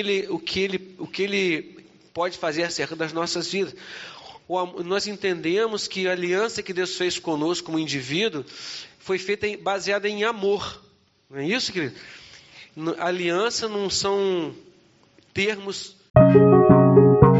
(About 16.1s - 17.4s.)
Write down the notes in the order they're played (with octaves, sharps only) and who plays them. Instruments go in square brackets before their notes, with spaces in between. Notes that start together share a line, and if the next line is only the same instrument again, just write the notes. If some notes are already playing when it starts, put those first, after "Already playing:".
[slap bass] C3 F#3 C#4 [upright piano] D#5
[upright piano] G#4
F#4
[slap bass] C3 F#3 C#4 [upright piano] F#4
[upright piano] G#4
[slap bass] C3 F#3 [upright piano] A#4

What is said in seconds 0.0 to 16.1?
ele, o que ele, o que ele pode fazer acerca das nossas vidas. nós entendemos que a aliança que Deus fez conosco como indivíduo foi feita baseada em amor. Não é isso, querido? Aliança não são termos